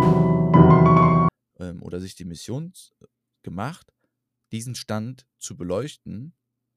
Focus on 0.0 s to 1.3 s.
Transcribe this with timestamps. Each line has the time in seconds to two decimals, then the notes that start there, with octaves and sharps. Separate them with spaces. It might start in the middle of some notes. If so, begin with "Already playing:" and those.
Already playing: E2 C3 D#3 F#3 B5
0.54 E2 C3 D#3 F#3 B5
0.70 C6
0.86 C#6
0.97 C#6
1.02 C6